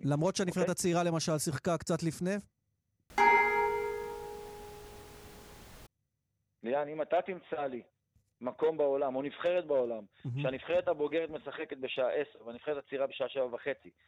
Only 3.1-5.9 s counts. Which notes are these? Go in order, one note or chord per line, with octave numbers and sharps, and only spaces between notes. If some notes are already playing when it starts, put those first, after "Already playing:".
G#4 A#4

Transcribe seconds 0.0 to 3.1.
למרות שהנבחרת okay? אוקיי? הצעירה למשל שיחקה קצת לפני?